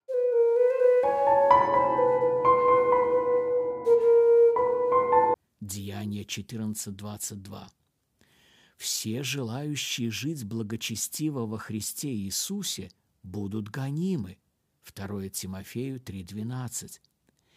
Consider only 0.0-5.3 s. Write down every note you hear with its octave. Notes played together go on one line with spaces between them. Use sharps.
C5
B4
A#4
B4
C5
B4
C#5 G#5
A5
B5
C5 B5
B4
B4
C6
C6
B5
A#4
A#4
B4 B5
C6
A5